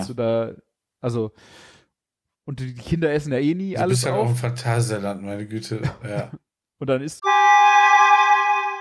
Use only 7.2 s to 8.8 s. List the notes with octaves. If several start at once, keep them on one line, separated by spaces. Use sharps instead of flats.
G4 G#5 C6 D6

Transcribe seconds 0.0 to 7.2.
willst du da, also, und die Kinder essen ja eh nie du alles bist ja auch im Phantasialand, meine Güte. Ja. und dann isst